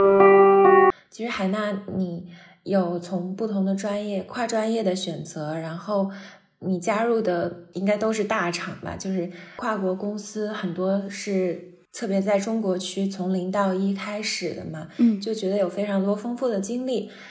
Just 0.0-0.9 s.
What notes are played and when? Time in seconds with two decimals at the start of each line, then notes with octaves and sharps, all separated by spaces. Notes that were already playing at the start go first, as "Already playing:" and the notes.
Already playing: G3
0.20 G4
0.64 F#4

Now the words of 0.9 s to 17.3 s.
其实海娜，你有从不同的专业跨专业的选择，然后你加入的应该都是大厂吧，就是跨国公司，很多是特别在中国区从零到一开始的嘛，嗯，就觉得有非常多丰富的经历。